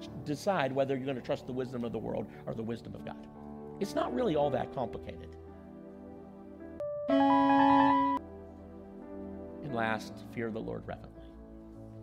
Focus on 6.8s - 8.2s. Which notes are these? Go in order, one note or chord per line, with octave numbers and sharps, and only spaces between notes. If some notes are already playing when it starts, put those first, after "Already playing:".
Already playing: D5
C#4 E5
G#5
B5
G#5
A5
B5
A5
B5